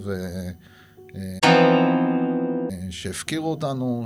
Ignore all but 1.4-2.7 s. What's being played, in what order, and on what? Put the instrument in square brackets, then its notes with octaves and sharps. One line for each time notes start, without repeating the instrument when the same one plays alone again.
[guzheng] E3 F3 B3 C4 D#4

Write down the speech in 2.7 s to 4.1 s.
שהפקירו אותנו,